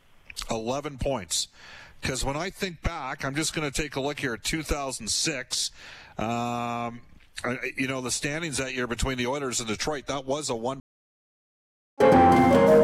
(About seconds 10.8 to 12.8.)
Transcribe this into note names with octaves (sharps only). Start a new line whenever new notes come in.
C#3 F3 A#3 C#4 A4 C5
F2 E3 F3 C4 D#4
C#3 B3 F5 C6
D#3 G#3 A#4 C#5
D#5